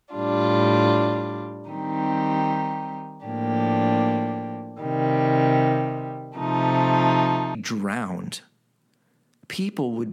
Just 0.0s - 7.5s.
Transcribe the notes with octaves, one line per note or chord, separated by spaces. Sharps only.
A2 G3 D4 F4
D#3 G3 C4 D#4 G4
A2 F3 A#3 D4 G4
C3 D#3 G3
C3 F3 A3 D#4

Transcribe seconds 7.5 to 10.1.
drowned, people would